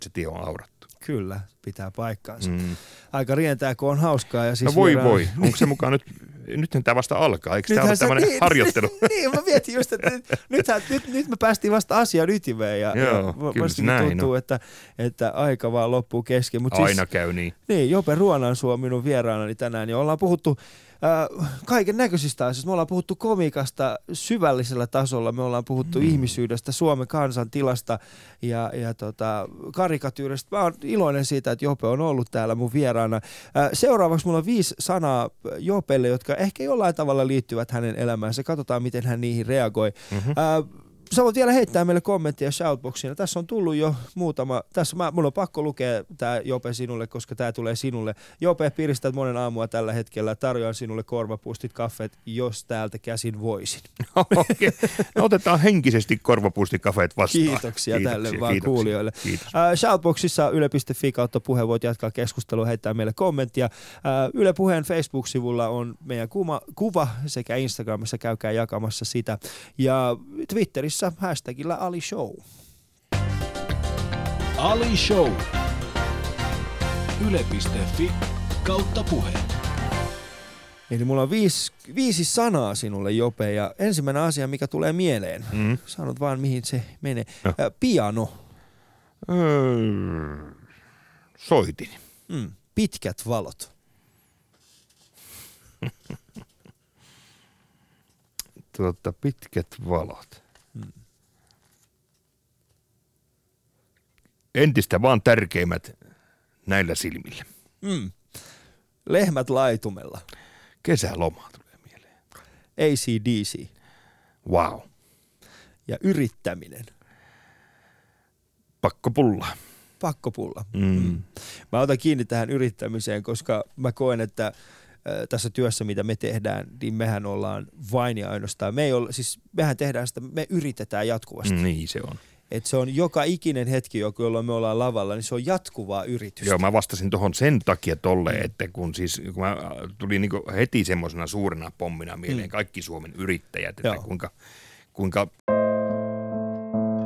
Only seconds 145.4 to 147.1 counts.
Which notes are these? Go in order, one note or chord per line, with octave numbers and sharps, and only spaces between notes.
A2 C5 D#5
A2
A3
A2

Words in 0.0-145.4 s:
että se tie on aurattu. Kyllä, pitää paikkaansa. Mm. Aika rientää, kun on hauskaa. Ja siis no voi vieraan... voi, onko se mukaan nyt nyt tämä vasta alkaa, eikö tämä ole tämmöinen niin, harjoittelu? niin, mä mietin just, että nyt, nythän, nyt, nyt me päästiin vasta asian ytimeen ja, Joo, ja kyllä se näin tuntuu, no. että, että aika vaan loppuu kesken. Mut Aina siis, käy niin. Niin, Jope Ruonansuo on minun vieraanani tänään ja ollaan puhuttu äh, kaiken näköisistä asioista. Me ollaan puhuttu komikasta syvällisellä tasolla, me ollaan puhuttu mm. ihmisyydestä, Suomen kansan tilasta ja, ja tota, karikatyyristä. Mä oon iloinen siitä, että Jope on ollut täällä mun vieraana. Äh, seuraavaksi mulla on viisi sanaa Jopelle, jotka ehkä jollain tavalla liittyvät hänen elämäänsä. Katsotaan, miten hän niihin reagoi. Mm-hmm. Äh, sä voit vielä heittää meille kommenttia shoutboxiin. Tässä on tullut jo muutama, tässä mä, mun on pakko lukea tämä Jope sinulle, koska tämä tulee sinulle. Jope, piristät monen aamua tällä hetkellä. Tarjoan sinulle korvapustit, kaffet, jos täältä käsin voisin. okay. no, otetaan henkisesti korvapustit, kaffet vastaan. Kiitoksia, kiitoksia tälle kiitoksia, vaan kiitoksia. kuulijoille. Kiitos. Uh, shoutboxissa yle.fi kautta puhe voit jatkaa keskustelua, heittää meille kommenttia. Uh, yle Puheen Facebook-sivulla on meidän kuva, kuva sekä Instagramissa käykää jakamassa sitä. Ja Twitterissä Twitterissä hashtagillä Ali Show. Ali Show. Yle.fi kautta puhe. Eli mulla on viisi, viisi sanaa sinulle, Jope, ja ensimmäinen asia, mikä tulee mieleen, mm. sanot vaan mihin se menee. No. piano. Öö, soitin. Mm. Pitkät valot. tuota, pitkät valot. Entistä vaan tärkeimmät näillä silmillä. Mm. Lehmät laitumella. Kesäloma tulee mieleen. ACDC. Wow. Ja yrittäminen. Pakkopulla. Pakkopulla. Mm. Mm. Mä otan kiinni tähän yrittämiseen, koska mä koen, että tässä työssä, mitä me tehdään, niin mehän ollaan vain ja ainoastaan. Me ei ole, siis mehän tehdään sitä, me yritetään jatkuvasti. Mm, niin se on. Et se on joka ikinen hetki, jolloin me ollaan lavalla, niin se on jatkuvaa yritystä. Joo, mä vastasin tuohon sen takia tolle, mm. että kun siis kun mä tuli niin heti semmoisena suurena pommina mieleen mm. kaikki Suomen yrittäjät, että Joo. kuinka, kuinka,